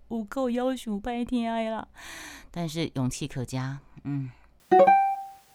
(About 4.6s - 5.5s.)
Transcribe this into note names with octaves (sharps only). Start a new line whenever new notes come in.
F#4
C#5
G5